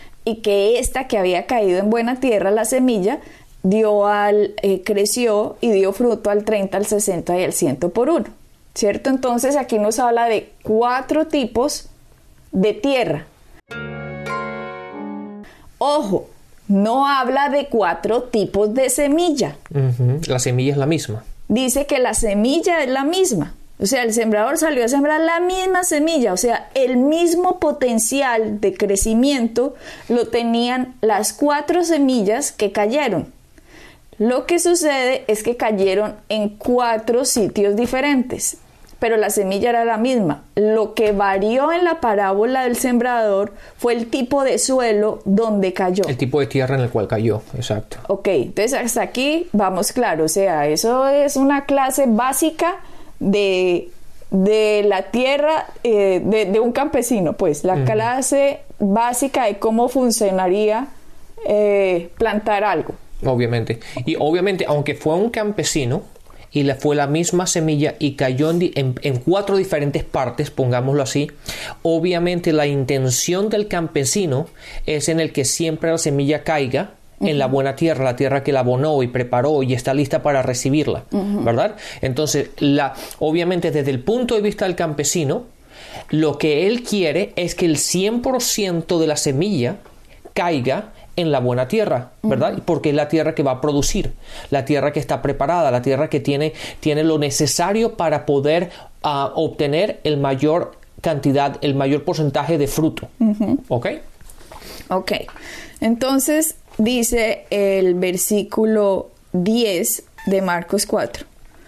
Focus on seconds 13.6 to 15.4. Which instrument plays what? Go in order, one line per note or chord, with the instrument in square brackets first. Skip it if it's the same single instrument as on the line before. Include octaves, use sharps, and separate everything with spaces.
[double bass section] D2 [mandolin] A#3 [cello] F#4 C#5
[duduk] A3 [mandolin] A#4 C6
[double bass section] G#3 [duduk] D4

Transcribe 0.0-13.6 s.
y que esta que había caído en buena tierra, la semilla, dio al, eh, creció y dio fruto al 30, al 60 y al 100 por uno. ¿Cierto? Entonces aquí nos habla de cuatro tipos de tierra.